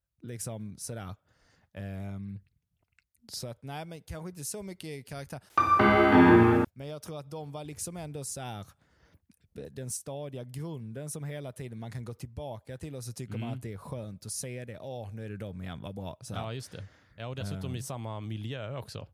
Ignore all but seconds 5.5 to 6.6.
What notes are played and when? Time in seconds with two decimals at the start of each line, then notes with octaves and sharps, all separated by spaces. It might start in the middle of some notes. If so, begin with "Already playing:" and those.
5.58 D6
5.79 C#2
6.12 F2
6.28 A#2